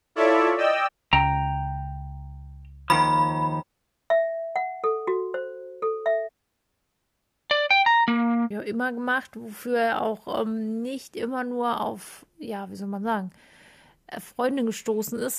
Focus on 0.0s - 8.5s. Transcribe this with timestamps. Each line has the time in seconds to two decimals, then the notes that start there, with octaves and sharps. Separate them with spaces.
0.15 E4 F4 A4 C#5 D5 E5
0.57 D5 D#5 G5 E6
1.13 C#2 G5 A#5
2.90 D#2 D#3 F3 B5
4.10 E5
4.56 F#5
4.84 A4
5.07 F#4
5.34 C5
5.82 A4
6.06 E5
7.51 D5
7.70 G5
7.86 A#5
8.08 A#3